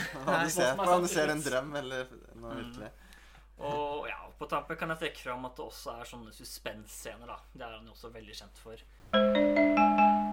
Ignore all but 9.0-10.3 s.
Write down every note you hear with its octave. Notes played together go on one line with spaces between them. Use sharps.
G#3 C5
D4 D5
D4 E5
G#3 G#5
G#3 G#5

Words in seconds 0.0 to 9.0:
hva du ser er på. Om du ser en drøm eller noe Mm. virkelig. Og ja, på tampen kan jeg trekke fram at det også er sånne suspens-scener, da. Det er han jo også veldig kjent for.